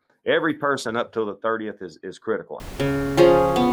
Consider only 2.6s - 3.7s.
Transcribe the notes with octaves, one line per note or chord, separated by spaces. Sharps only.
C#3
F3 C#4 G#4
B3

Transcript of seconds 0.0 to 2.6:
Every person up till the 30th is, is critical.